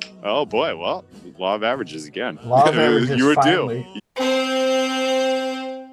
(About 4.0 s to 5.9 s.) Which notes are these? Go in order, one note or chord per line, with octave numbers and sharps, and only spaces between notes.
C4 C5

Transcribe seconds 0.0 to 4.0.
Oh boy, well, law of averages again. Law of averages. you were finally, due.